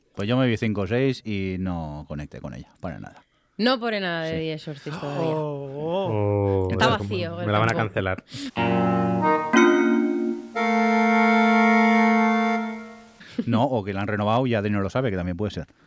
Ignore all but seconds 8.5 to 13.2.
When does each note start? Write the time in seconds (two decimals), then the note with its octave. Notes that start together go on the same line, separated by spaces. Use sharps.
8.57 F#2 A#2 A#4
8.69 C4
9.20 D#3 D#4
9.53 A#3 C#4 D4 F4 F6 C#7
10.55 A3 A4 A#4 F5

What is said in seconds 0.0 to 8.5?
Pues yo me vi 5 o 6 y no conecté con ella, para nada. No pone nada de Sí. The Exorcist todavía. Oh, Oh, Está eso, vacío, Me la van a cancelar.